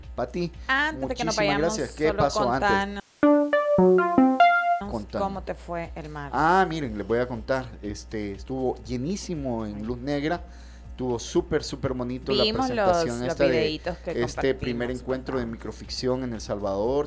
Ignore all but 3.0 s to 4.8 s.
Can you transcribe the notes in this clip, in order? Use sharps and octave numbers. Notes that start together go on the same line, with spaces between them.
D4
D5
F#3
F4
C4
F5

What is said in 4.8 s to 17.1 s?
¿Cómo te fue el mar? Ah, miren, les voy a contar. Este estuvo llenísimo en luz negra Estuvo súper, súper bonito la presentación esta de este primer encuentro de microficción en El Salvador.